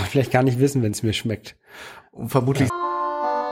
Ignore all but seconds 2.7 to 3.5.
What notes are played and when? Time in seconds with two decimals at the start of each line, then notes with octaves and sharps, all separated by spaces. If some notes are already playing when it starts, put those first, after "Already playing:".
Already playing: F4
2.82 D4
3.22 B3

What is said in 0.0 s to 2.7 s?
auch vielleicht gar nicht wissen, wenn es mir schmeckt. Und vermutlich